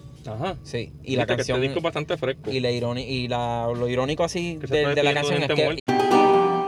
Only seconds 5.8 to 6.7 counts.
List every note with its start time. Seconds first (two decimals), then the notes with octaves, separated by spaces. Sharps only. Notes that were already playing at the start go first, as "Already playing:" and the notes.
5.88 B2 G4
6.00 G#4
6.11 G3 B3 D#4 G4
6.33 F2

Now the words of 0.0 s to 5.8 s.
Ajá. Sí, y Viste la que canción Este disco es bastante fresco. y, la ironi- y la- lo irónico así de, la canción es que muerta.